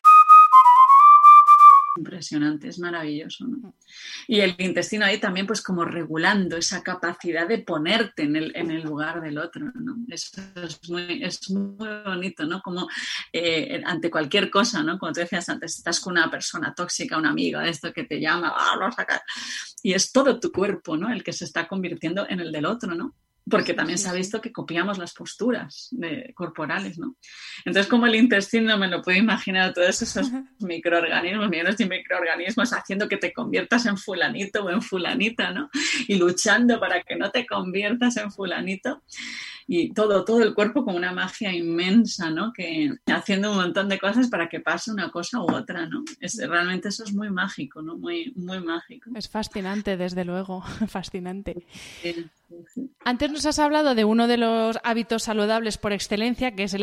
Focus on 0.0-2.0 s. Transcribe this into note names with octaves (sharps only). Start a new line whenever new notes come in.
D#6
D#6
C6
B5
C6
C#6
D6
D6
D6
D6
C#6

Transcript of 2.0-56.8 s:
impresionante, es maravilloso. Mm. Y el intestino ahí también, pues como regulando esa capacidad de ponerte en el, en el lugar del otro. ¿no? Eso es muy, es muy bonito, ¿no? Como eh, ante cualquier cosa, ¿no? Como tú decías antes, estás con una persona tóxica, una amiga, esto que te llama, ah, y es todo tu cuerpo, ¿no? El que se está convirtiendo en el del otro, ¿no? Porque también se ha visto que copiamos las posturas corporales, ¿no? Entonces, como el intestino me lo puedo imaginar, todos esos microorganismos, millones de microorganismos haciendo que te conviertas en fulanito o en fulanita, ¿no? Y luchando para que no te conviertas en fulanito. Y todo, todo el cuerpo como una magia inmensa, ¿no? Que haciendo un montón de cosas para que pase una cosa u otra, ¿no? Es, realmente eso es muy mágico, ¿no? Muy, muy mágico. Es fascinante, desde luego, fascinante. Antes nos has hablado de uno de los hábitos saludables por excelencia, que es el